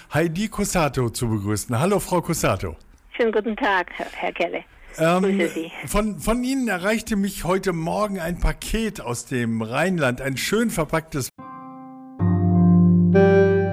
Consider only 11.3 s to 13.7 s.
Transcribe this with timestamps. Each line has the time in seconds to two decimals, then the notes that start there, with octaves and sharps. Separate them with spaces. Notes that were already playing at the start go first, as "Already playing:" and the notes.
11.38 C4 D6
12.19 G2 F3 A#6
12.51 A#4 C5
13.15 G3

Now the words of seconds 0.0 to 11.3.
Heidi Cosato zu begrüßen. Hallo, Frau Cosato. Schönen guten Tag, Herr Kelle. Ähm, von, von Ihnen erreichte mich heute Morgen ein Paket aus dem Rheinland, ein schön verpacktes